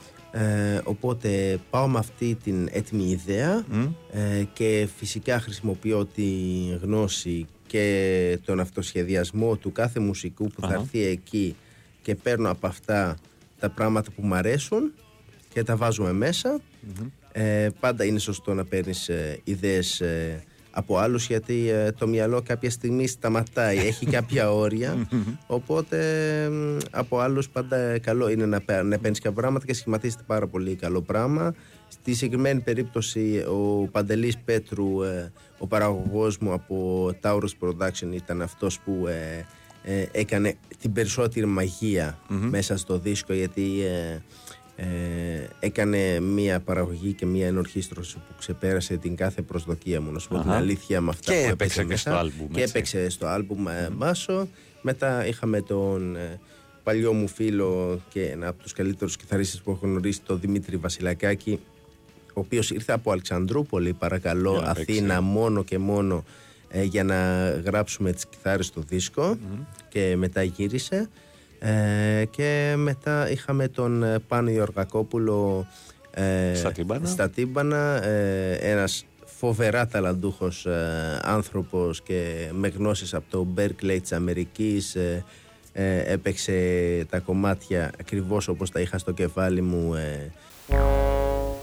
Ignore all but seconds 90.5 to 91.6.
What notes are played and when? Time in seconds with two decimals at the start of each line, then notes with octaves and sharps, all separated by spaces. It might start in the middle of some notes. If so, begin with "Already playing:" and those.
90.71 G#1 C#3